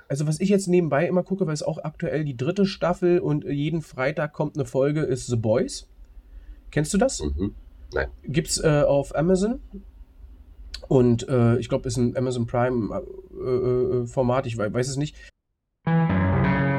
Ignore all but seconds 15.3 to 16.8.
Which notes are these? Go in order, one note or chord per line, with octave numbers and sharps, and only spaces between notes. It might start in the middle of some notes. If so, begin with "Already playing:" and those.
E3
F#2
C2
C#3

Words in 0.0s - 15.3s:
Also was ich jetzt nebenbei immer gucke, weil es auch aktuell die dritte Staffel und jeden Freitag kommt eine Folge, ist The Boys. Kennst du das? Mhm. Nein. Gibt's äh, auf Amazon. Und äh, ich glaube, ist ein Amazon Prime äh, äh, Format, ich weiß, es nicht.